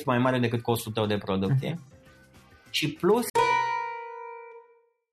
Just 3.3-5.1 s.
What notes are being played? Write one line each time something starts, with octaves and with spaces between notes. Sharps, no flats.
A#4 B4